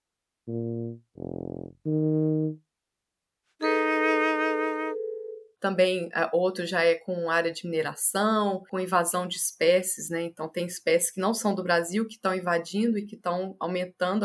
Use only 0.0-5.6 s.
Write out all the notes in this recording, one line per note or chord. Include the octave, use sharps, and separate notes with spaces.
A#2
F1
D#3
D#4 G#4 A4 B4